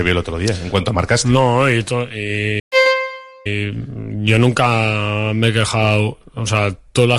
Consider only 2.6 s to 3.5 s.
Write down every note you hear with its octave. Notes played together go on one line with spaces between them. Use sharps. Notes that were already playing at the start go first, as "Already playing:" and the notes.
C5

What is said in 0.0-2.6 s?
vio el otro día, en cuanto a marcas. No, y,